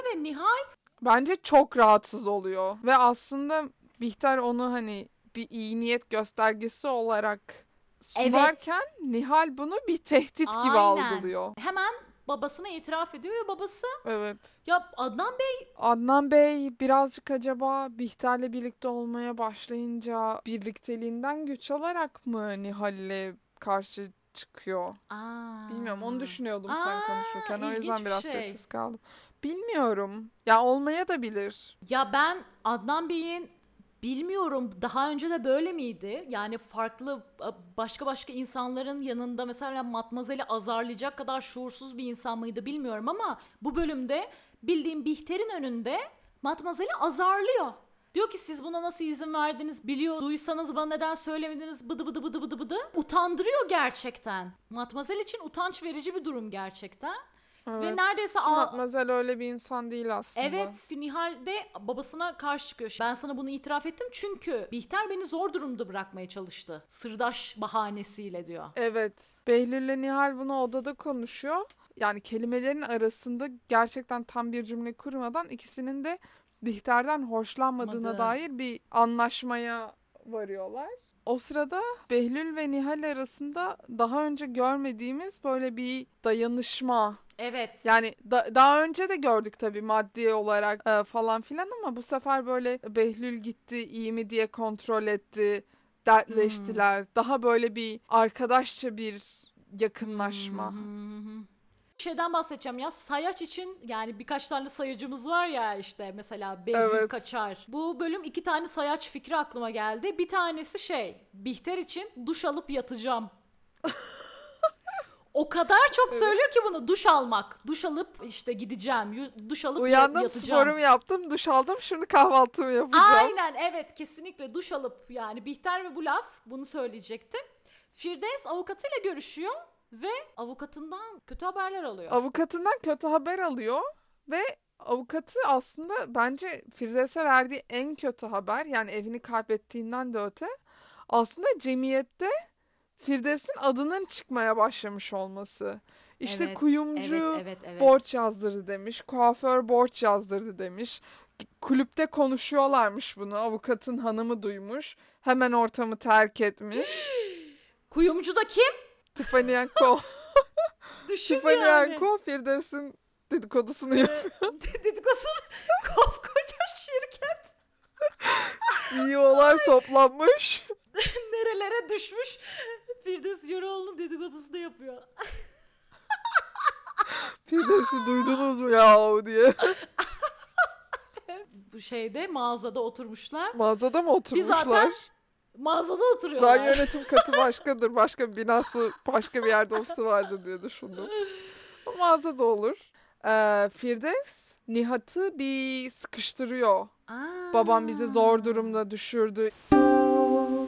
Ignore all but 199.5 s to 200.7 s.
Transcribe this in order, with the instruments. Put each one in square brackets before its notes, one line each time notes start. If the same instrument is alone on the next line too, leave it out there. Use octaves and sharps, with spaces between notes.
[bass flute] C4 [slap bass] D4 [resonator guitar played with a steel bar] G4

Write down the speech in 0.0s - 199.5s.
ve Nihal Bence çok rahatsız oluyor. Ve aslında Bihter onu hani bir iyi niyet göstergesi olarak sunarken Nihal bunu bir tehdit gibi Aynen. algılıyor. hemen babasına itiraf ediyor ve babası Evet. ya Adnan Bey Adnan Bey birazcık acaba Bihter'le birlikte olmaya başlayınca birlikteliğinden güç alarak mı Nihal'le karşı çıkıyor? Aa. Bilmiyorum onu düşünüyordum Aa, sen konuşurken o yüzden bir biraz şey. sessiz kaldım. Bilmiyorum. Ya olmaya da bilir. Ya ben Adnan Bey'in bilmiyorum daha önce de böyle miydi? Yani farklı başka başka insanların yanında mesela Matmazel'i azarlayacak kadar şuursuz bir insan mıydı bilmiyorum ama bu bölümde bildiğim Bihter'in önünde Matmazel'i azarlıyor. Diyor ki siz buna nasıl izin verdiniz biliyor duysanız bana neden söylemediniz bıdı bıdı bıdı bıdı bıdı. Utandırıyor gerçekten. Matmazel için utanç verici bir durum gerçekten. Ve neredeyse Ki Matmazel öyle bir insan değil aslında. Evet Nihal de babasına karşı çıkıyor. Ben sana bunu itiraf ettim çünkü Bihter beni zor durumda bırakmaya çalıştı. Sırdaş bahanesiyle diyor. Evet. Behlül'le Nihal bunu odada konuşuyor. Yani kelimelerin arasında gerçekten tam bir cümle kurmadan ikisinin de Bihter'den hoşlanmadığına Madı. dair bir anlaşmaya varıyorlar. O sırada Behlül ve Nihal arasında daha önce görmediğimiz böyle bir dayanışma. Evet. Yani da- daha önce de gördük tabii maddi olarak e, falan filan ama bu sefer böyle Behlül gitti iyi mi diye kontrol etti. Dertleştiler. Daha böyle bir arkadaşça bir yakınlaşma. Şeyden bahsedeceğim ya sayaç için yani birkaç tane sayacımız var ya işte mesela Behlül Evet. Kaçar. Bu bölüm iki tane sayaç fikri aklıma geldi. Bir tanesi şey Bihter için duş alıp yatacağım. o kadar çok söylüyor ki bunu duş almak. Duş alıp işte gideceğim. Duş alıp ya- Uyandım, yatacağım. sporumu yaptım, duş aldım. Şimdi kahvaltımı yapacağım. Aynen evet kesinlikle duş alıp yani Bihter ve bu laf bunu söyleyecekti. Firdevs avukatıyla görüşüyor ve avukatından kötü haberler alıyor. Avukatından kötü haber alıyor ve avukatı aslında bence Firdevs'e verdiği en kötü haber yani evini kaybettiğinden de öte aslında cemiyette Firdevs'in adının çıkmaya başlamış olması. İşte Evet, kuyumcu evet, evet, evet. borç yazdırdı demiş, kuaför borç yazdırdı demiş. Kulüpte konuşuyorlarmış bunu. Avukatın hanımı duymuş. Hemen ortamı terk etmiş. Kuyumcu da kim? Tiffany Co. Düşün Tiffany yani. Co. Firdevs'in dedikodusunu yapıyor. Dedikosu koskoca şirket CEO'lar toplanmış. nerelere düşmüş. Firdevs Yöreoğlu'nun dedikodusunu yapıyor. Firdevs'i duydunuz mu ya diye. Bu şeyde mağazada oturmuşlar. Mağazada mı oturmuşlar? zaten Mağazada oturuyorlar. Ben yönetim katı başkadır. Başka bir binası, başka bir yerde ofisi vardır diye düşündüm. O mağazada olur. Ee, Firdevs Nihat'ı bir sıkıştırıyor. Aa. Babam bizi zor durumda düşürdü.